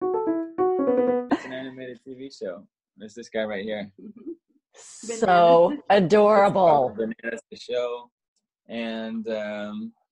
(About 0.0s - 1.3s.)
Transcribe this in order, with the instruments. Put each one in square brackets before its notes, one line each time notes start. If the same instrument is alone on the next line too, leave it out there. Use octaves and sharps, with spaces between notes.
[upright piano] F#4
A4
E4
F#4
C#4
B3
B3
B3